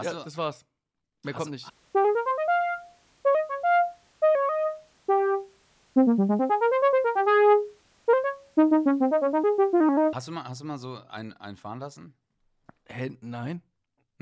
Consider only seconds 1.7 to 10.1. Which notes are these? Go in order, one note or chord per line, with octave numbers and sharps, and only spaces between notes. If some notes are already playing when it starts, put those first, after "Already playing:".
G4
G#4
A#4
C5
D#5
F5
C#5
D#5
C#5
F5
D#5
C#5
D#5
G4
C4
A#3
G3
G#3
C4
G#4
A#4
C5
C#5
C5
A#4
G4
G#4
A#4
C5
C#5
D#4
D#4
C#4
C4
D#4
C#4
D#4
G#4
G4
F4
D#4
C#4
D#4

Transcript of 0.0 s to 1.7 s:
Hast ja, du- das war's. Mehr Hast, kommt nicht.